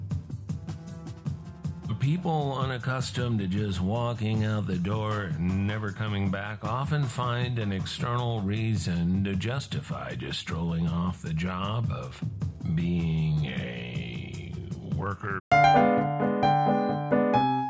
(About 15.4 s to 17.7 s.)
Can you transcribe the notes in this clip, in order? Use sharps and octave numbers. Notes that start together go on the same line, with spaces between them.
D3 F5
G5
G#3 B3 D4 F5
D3
G#3 B3 D4
D3 G5
G#3 B3 D4
D3
G#3 B3 D4
C3 G#5